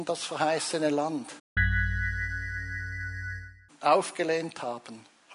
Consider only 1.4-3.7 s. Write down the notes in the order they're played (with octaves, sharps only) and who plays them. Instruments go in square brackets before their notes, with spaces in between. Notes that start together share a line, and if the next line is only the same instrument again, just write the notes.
[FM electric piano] A1 F#2 F#6 G#6 A#6 B6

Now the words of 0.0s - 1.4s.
das verheißene Land